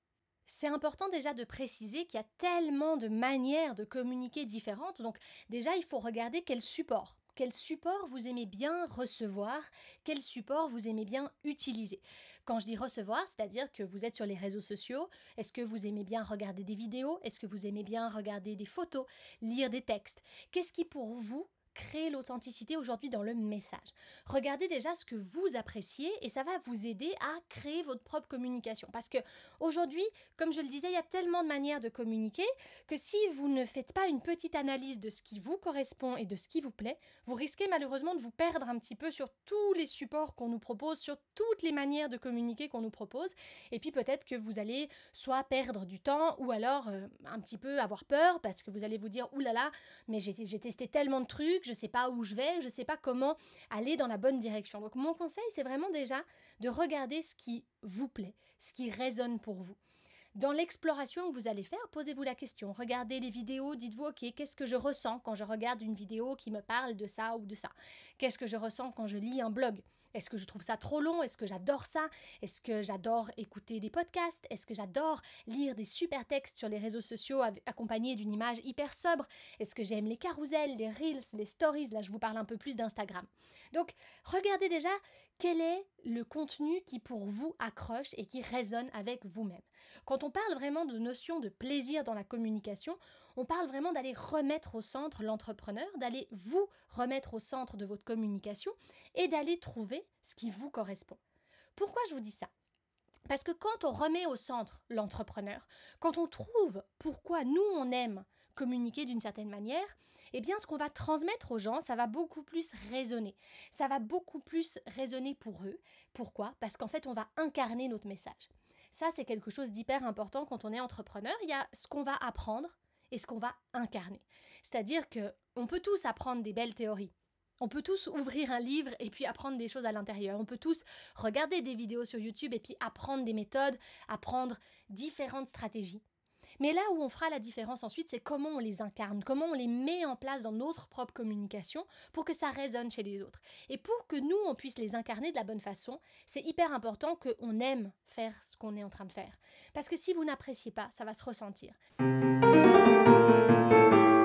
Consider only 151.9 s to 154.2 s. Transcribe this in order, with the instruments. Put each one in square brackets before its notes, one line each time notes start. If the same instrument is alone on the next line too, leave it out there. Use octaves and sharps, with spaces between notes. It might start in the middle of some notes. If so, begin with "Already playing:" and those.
[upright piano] C3
C3
G3 A#4
D#4
A#3 F#4
G4
A3 G4
A#2 A#4
A3
A#2
A2 A4
A2 G4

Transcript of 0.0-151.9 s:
c'est important déjà de préciser qu'il y a tellement de manières de communiquer différentes. Donc déjà, il faut regarder quel support. Quel support vous aimez bien recevoir? Quel support vous aimez bien utiliser? Quand je dis recevoir, c'est-à-dire que vous êtes sur les réseaux sociaux, est-ce que vous aimez bien regarder des vidéos? Est-ce que vous aimez bien regarder des photos? Lire des textes? Qu'est-ce qui pour vous créer l'authenticité aujourd'hui dans le message. Regardez déjà ce que vous appréciez et ça va vous aider à créer votre propre communication. Parce que aujourd'hui, comme je le disais, il y a tellement de manières de communiquer que si vous ne faites pas une petite analyse de ce qui vous correspond et de ce qui vous plaît, vous risquez malheureusement de vous perdre un petit peu sur tous les supports qu'on nous propose, sur toutes les manières de communiquer qu'on nous propose. Et puis peut-être que vous allez soit perdre du temps ou alors euh, un petit peu avoir peur parce que vous allez vous dire, oulala, mais j'ai testé tellement de trucs je ne sais pas où je vais, je ne sais pas comment aller dans la bonne direction. Donc mon conseil, c'est vraiment déjà de regarder ce qui vous plaît, ce qui résonne pour vous. Dans l'exploration que vous allez faire, posez-vous la question. Regardez les vidéos, dites-vous, ok, qu'est-ce que je ressens quand je regarde une vidéo qui me parle de ça ou de ça? Qu'est-ce que je ressens quand je lis un blog? Est-ce que je trouve ça trop long? Est-ce que j'adore ça? Est-ce que j'adore écouter des podcasts? Est-ce que j'adore lire des super textes sur les réseaux sociaux accompagnés d'une image hyper sobre? Est-ce que j'aime les carousels, les reels, les stories? Là, je vous parle un peu plus d'Instagram. Donc, regardez déjà quel est le contenu qui pour vous accroche et qui résonne avec vous-même? Quand on parle vraiment de notion de plaisir dans la communication, on parle vraiment d'aller remettre au centre l'entrepreneur, d'aller vous remettre au centre de votre communication et d'aller trouver ce qui vous correspond. Pourquoi je vous dis ça? Parce que quand on remet au centre l'entrepreneur, quand on trouve pourquoi nous on aime communiquer d'une certaine manière, eh bien ce qu'on va transmettre aux gens, ça va beaucoup plus résonner. Ça va beaucoup plus résonner pour eux. Pourquoi? Parce qu'en fait, on va incarner notre message. Ça, c'est quelque chose d'hyper important quand on est entrepreneur. Il y a ce qu'on va apprendre et ce qu'on va incarner. C'est-à-dire que on peut tous apprendre des belles théories. On peut tous ouvrir un livre et puis apprendre des choses à l'intérieur. On peut tous regarder des vidéos sur YouTube et puis apprendre des méthodes, apprendre différentes stratégies. Mais là où on fera la différence ensuite, c'est comment on les incarne, comment on les met en place dans notre propre communication pour que ça résonne chez les autres. Et pour que nous, on puisse les incarner de la bonne façon, c'est hyper important qu'on aime faire ce qu'on est en train de faire. Parce que si vous n'appréciez pas, ça va se ressentir.